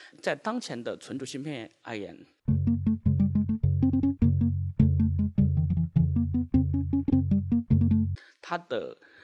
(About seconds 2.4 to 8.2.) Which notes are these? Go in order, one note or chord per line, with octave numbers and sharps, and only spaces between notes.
F#2 C#3 A3
A#3
A3
F#2 C#3 G#3
G3
G#3
A3
F#2 C#3
C4
C4
C#4
F#2 C#3 A#3
A#3
F2 C#3 A3
A3
G#3
F2 C#3 G3
D#3
F3
E3
F2 C#3 E3
A#3
B3
F2 C#3 C4
C#4
C#4
C#4
F#2 C#3 C4
G3
A#3
F#2 C#3 A3
A#3
A3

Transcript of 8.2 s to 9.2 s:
它的